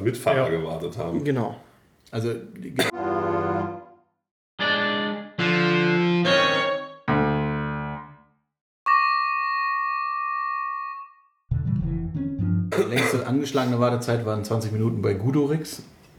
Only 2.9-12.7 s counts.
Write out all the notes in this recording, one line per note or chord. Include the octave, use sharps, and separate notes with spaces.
E2 G2 B3 F4
G#3 D4 D5
D3 F3
D#3 C4 C#4 C#5
D2
C#6 D6 A#6
E2 B2 D3
A2 C#3 E3 G3
F1 F2 D#3 E3
D#3 C4 C#4
G2 F3 A#3 D4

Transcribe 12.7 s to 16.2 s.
längste angeschlagene Wartezeit waren 20 Minuten bei Gudorix.